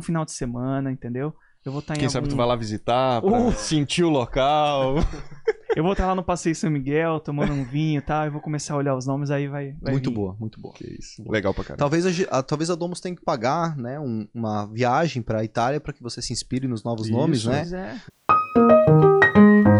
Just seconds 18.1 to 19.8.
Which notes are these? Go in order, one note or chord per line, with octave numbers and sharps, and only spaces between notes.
D#6
A#3
D#5
D#3
G4
A#6
G#3
G#2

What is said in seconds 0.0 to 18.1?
final de semana, entendeu? Eu vou estar tá Quem algum... sabe tu vai lá visitar, pra uh! sentir o local. eu vou estar lá no Passeio São Miguel, tomando um vinho e tal, e vou começar a olhar os nomes, aí vai. vai muito vir. boa, muito boa. Que isso. Legal pra caramba. Talvez a, a, talvez a Domus tenha que pagar, né, um, uma viagem pra Itália para que você se inspire nos novos isso, nomes, né?